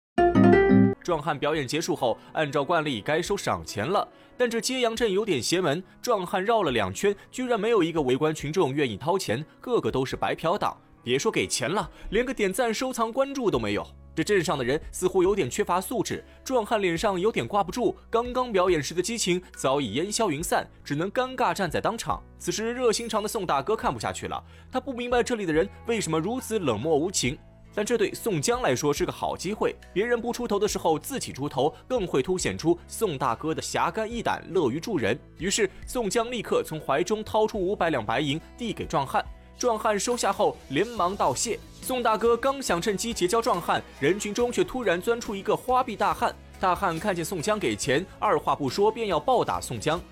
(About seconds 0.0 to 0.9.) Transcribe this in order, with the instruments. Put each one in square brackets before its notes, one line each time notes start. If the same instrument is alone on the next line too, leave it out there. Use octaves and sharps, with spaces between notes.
[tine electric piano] A#1 [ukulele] F4
[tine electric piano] A2 G3 C4 [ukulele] D#4
[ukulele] F4
[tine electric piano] A#1 [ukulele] G4
[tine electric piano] A2 G3 C4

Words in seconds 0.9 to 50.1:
壮汉表演结束后，按照惯例该收赏钱了，但这揭阳镇有点邪门，壮汉绕了两圈，居然没有一个围观群众愿意掏钱，个个都是白嫖党。别说给钱了，连个点赞、收藏、关注都没有。这镇上的人似乎有点缺乏素质，壮汉脸上有点挂不住，刚刚表演时的激情早已烟消云散，只能尴尬站在当场。此时，热心肠的宋大哥看不下去了，他不明白这里的人为什么如此冷漠无情，但这对宋江来说是个好机会，别人不出头的时候自己出头，更会凸显出宋大哥的侠肝义胆、乐于助人。于是，宋江立刻从怀中掏出五百两白银递给壮汉，壮汉收下后连忙道谢。宋大哥刚想趁机结交壮汉，人群中却突然钻出一个花臂大汉。大汉看见宋江给钱，二话不说便要暴打宋江。